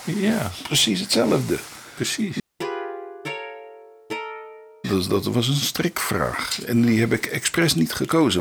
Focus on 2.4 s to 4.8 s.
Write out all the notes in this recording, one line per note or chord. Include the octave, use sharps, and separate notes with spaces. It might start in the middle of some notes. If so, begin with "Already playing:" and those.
F4 G4 G#4 B4
A4 A#4 C#5 F5
A4 A#4 D#5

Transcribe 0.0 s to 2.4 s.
Ja, Precies hetzelfde. Precies.